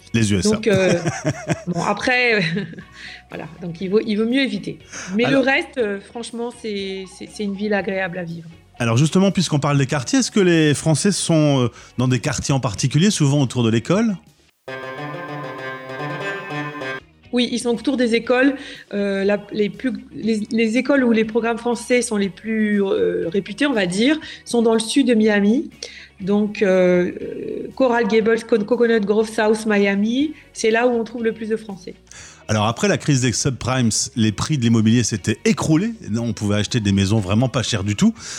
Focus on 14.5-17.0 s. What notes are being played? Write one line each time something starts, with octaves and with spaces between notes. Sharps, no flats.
C3
C3
D3
F3
D3
C3
C3
C3
D3
F3
G3
D3
C3